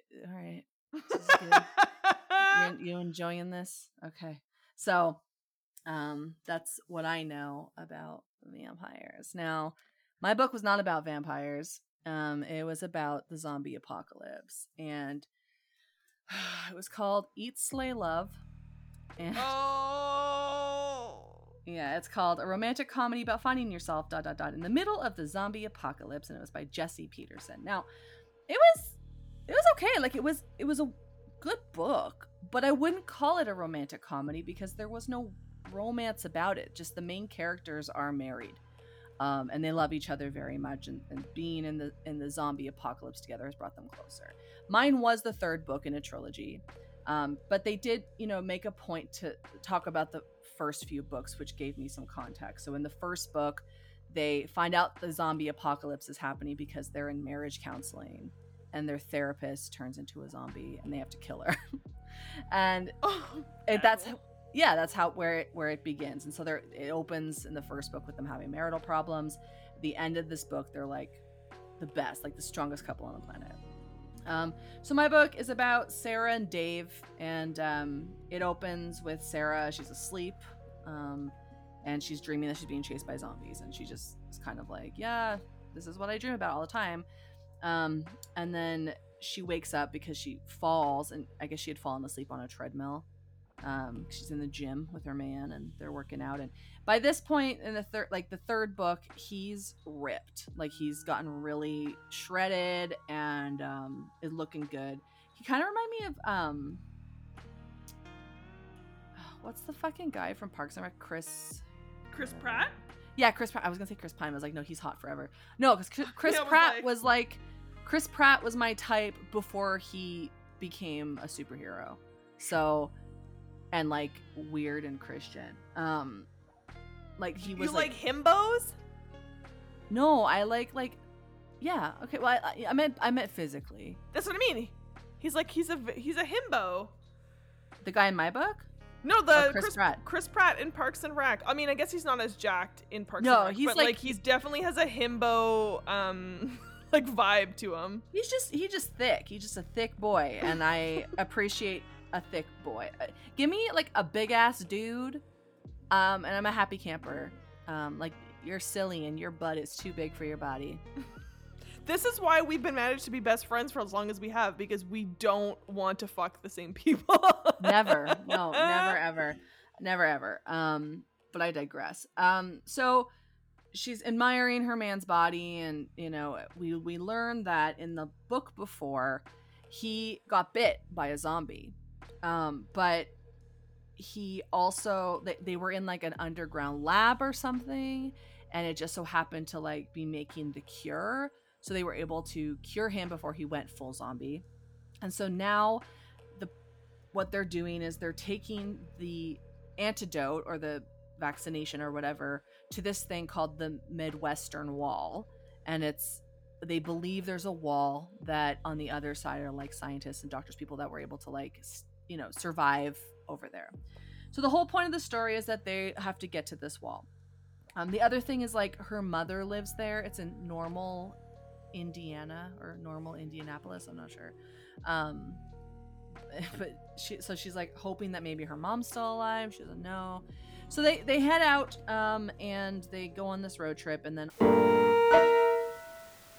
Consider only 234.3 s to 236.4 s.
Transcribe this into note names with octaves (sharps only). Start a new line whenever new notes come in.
G2 A#2 A3 A#4
E5 A#5 F#6